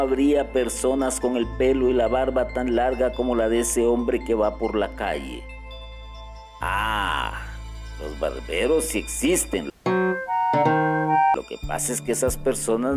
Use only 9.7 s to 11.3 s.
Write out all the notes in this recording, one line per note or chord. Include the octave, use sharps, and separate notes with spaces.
F#3 C5
F#5 A#5
D3
D#3 C5
G5 A#5